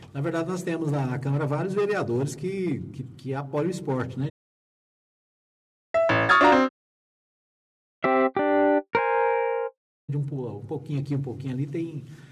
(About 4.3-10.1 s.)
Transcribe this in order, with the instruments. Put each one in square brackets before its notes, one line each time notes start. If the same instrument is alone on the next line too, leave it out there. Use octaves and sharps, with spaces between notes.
[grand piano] E5
A1
C#6 D#6 F6 G#6 A6
D4 F4 F#4 A#5
C4
[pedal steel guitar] C4 G4 E5
D4 G4
A#4 C5 G#5